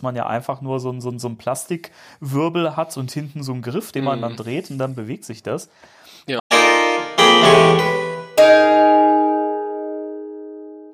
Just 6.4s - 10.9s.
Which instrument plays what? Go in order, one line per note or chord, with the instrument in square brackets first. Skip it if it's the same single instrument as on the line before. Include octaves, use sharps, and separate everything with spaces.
[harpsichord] D#4 F4 A4 A#4 D5 G#5
F2 A#3 G#4 G5 B5
E2 A2 G#3 G4 G#5 C#6
B4
[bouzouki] D#4 G#4 A#4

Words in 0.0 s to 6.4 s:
man ja einfach nur so, ein- so, ein- so ein Plastikwirbel hat und hinten so einen Griff, den man Mhm. dann dreht und dann bewegt sich das. Ja.